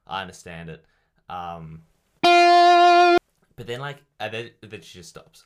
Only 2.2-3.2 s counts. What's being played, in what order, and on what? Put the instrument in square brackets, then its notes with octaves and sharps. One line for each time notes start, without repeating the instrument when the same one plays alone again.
[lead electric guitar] F4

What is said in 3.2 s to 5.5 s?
but then like, and then, then she just stops.